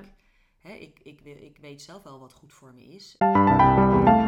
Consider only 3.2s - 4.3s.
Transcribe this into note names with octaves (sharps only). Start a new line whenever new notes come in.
G3 F5 A5
G2 B5
C2 A5
C2 G5 B5
G3
E2
A3 F5 A5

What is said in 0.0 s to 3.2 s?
ik, hè, ik, ik, ik weet zelf wel wat goed voor me is.